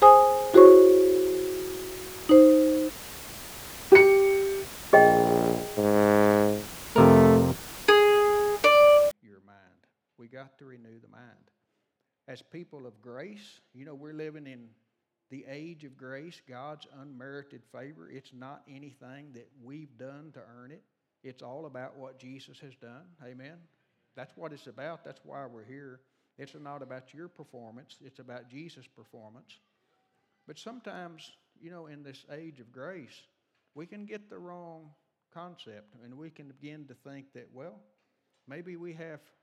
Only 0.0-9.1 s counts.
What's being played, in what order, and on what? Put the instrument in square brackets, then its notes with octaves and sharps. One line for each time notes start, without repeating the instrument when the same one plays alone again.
[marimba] G#4 C5 G#5 D#6
E4 F#4 G#4 C5 C#5 C#6
D#4 C5
[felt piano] G4 C#7
[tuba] A#1 [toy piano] G#4 D#5 G5
[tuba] G#2
[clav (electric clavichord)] F2 C3 A#4 [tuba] A3
[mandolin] G#4
D5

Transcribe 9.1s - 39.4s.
your mind. We got to renew the mind. As people of grace, you know, we're living in the age of grace, God's unmerited favor. It's not anything that we've done to earn it, it's all about what Jesus has done. Amen. That's what it's about. That's why we're here. It's not about your performance, it's about Jesus' performance. But sometimes, you know, in this age of grace, we can get the wrong concept and we can begin to think that, well, maybe we have